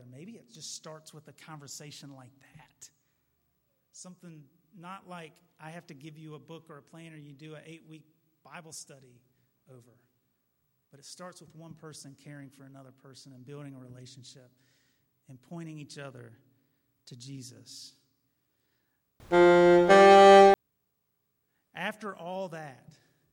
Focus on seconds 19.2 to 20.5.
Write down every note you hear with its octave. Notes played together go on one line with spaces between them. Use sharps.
F3
G3